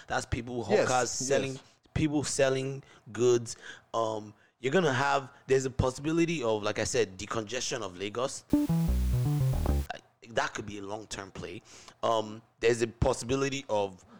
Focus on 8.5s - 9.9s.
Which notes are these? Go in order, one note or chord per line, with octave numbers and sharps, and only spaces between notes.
D4
E3
B1
B2
D3
C3
D#1
C#2